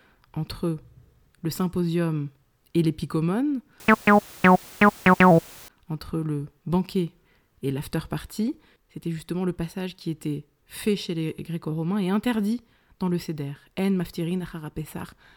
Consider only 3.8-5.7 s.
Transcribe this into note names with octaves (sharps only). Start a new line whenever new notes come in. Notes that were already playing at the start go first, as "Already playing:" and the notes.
A3
G#3
F#3
G#3
F#3
F#3
E3